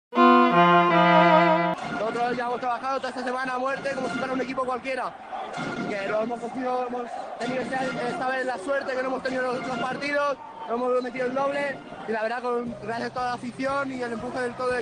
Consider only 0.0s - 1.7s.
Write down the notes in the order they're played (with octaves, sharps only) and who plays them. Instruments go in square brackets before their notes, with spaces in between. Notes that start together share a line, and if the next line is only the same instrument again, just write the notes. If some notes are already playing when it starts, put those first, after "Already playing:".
[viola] B3 [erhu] F4
[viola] F3 [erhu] F4
[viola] F3 [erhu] E4